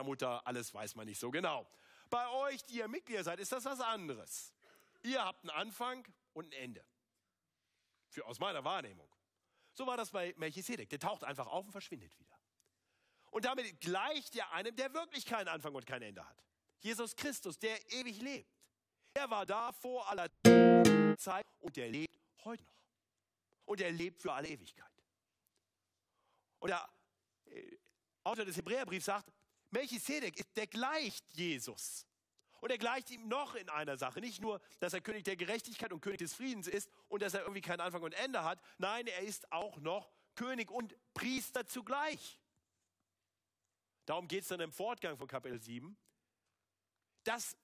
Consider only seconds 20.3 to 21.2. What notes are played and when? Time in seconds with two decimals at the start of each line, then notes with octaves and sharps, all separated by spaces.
20.45 F3 A#3
20.85 D#3 G#3